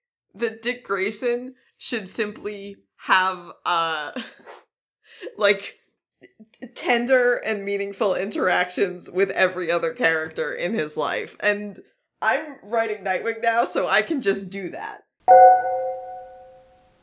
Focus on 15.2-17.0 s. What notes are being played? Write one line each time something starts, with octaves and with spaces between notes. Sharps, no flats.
C5 F#5